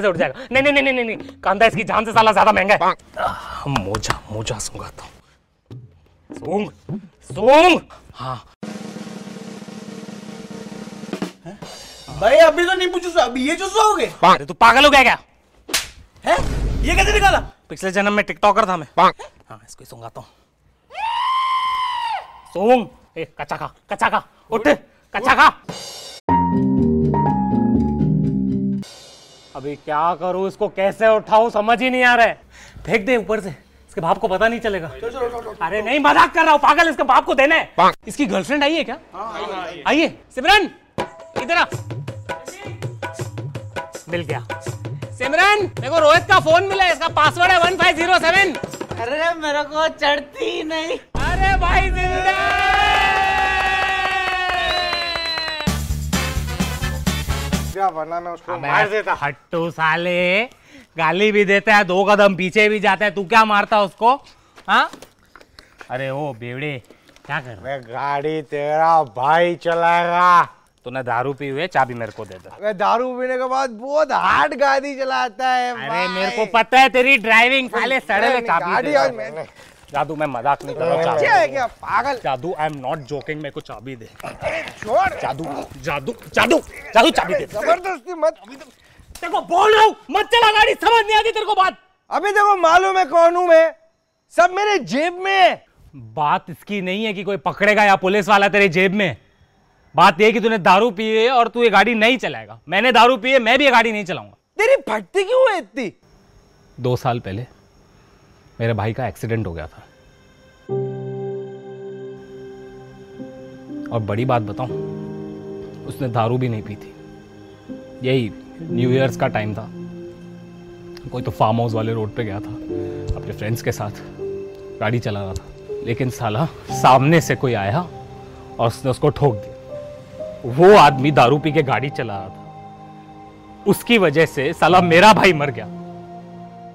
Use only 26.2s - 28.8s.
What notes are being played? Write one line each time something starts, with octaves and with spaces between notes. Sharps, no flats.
F2 A#5
C3 G3 C4
D#2
D3 G#3
A#5
C2 G#5
A#2 G#3 C4
D2
C3 D#3 G3 C4
C2
C3 G3